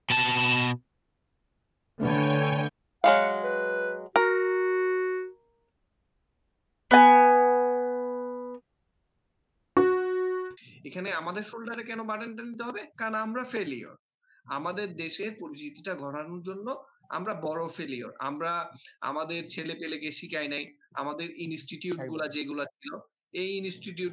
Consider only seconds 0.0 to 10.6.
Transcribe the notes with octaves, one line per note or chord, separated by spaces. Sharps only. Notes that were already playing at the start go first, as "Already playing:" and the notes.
B2 A5
D3 A3 D4 B4 C#5 G5 G#5
F#3 G#3 F5 F#5
B4
F#4 A#4
B3 G#5
F#4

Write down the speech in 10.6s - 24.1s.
এখানে আমাদের শোল্ডারে কেন বার্ডেনটা নিতে হবে? কারণ আমরা ফেলিওর আমাদের দেশের পরিচিতিটা গড়ানোর জন্য আমরা বড় ফেলিওর আমরা আমাদের ছেলে পেলেকে শিখাই নাই। আমাদের ইনস্টিটিউটগুলা যেগুলা ছিল, এই ইনস্টিটিউট